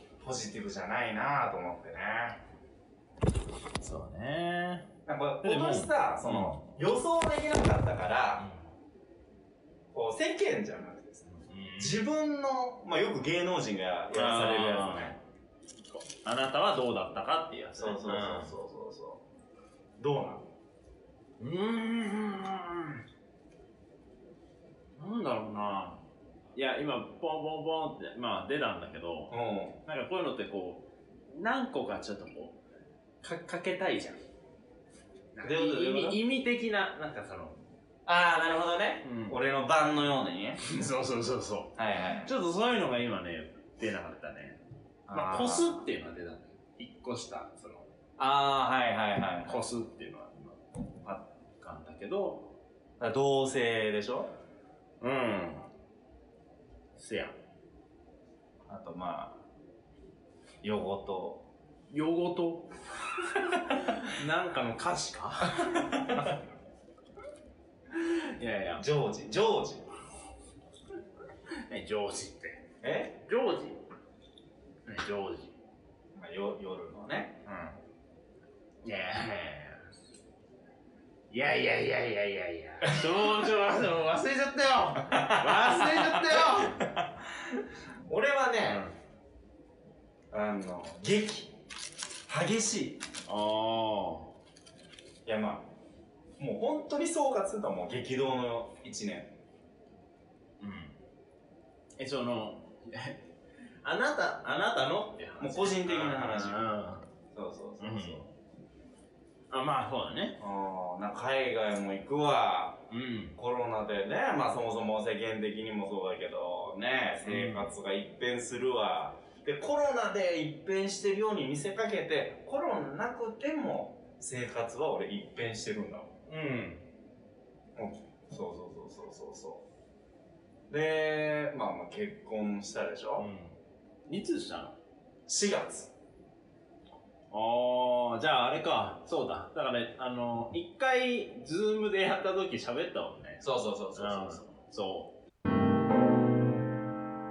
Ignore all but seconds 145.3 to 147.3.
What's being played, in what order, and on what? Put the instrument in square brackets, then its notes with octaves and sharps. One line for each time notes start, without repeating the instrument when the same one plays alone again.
[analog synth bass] G2 [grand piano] C3 D#3 A3
[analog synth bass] B2 [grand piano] A3 C4 D#4 A4 C5